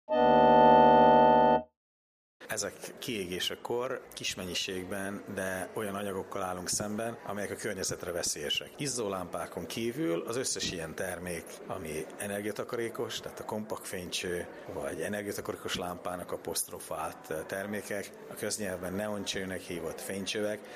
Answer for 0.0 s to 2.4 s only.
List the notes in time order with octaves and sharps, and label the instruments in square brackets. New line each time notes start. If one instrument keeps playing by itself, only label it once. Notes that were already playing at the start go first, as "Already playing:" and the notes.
[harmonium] D#2 B3 D4 D#5 A5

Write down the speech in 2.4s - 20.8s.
Ezek kiégésekor kis mennyiségben, de olyan anyagokkal állunk szemben, amelyek a környezetre veszélyesek. Izzólámpákon kívül az összes ilyen termék, ami energiatakarékos, tehát a kompakt fénycső, vagy energiatakarékos lámpának apostrofált termékek, a köznyelvben neoncsőnek hívott fénycsövek,